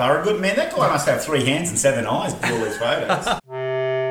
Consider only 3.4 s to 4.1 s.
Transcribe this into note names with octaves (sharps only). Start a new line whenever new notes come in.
C3